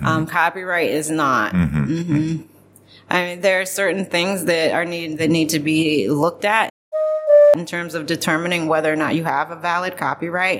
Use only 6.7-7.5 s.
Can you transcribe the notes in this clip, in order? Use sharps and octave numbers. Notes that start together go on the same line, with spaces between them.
D#5
D5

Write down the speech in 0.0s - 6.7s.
Um, copyright is not. Mhm. I mean, there are certain things that are need that need to be looked at